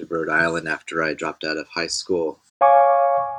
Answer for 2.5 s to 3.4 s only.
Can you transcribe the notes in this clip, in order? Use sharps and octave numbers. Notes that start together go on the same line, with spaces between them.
C#5 F5 G#5 C#6 D6